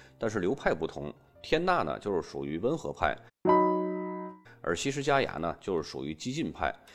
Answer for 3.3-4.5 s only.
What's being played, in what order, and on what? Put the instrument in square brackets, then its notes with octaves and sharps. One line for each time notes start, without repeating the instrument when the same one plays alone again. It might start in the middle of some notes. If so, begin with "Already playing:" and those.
[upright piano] F#3 D#4 B5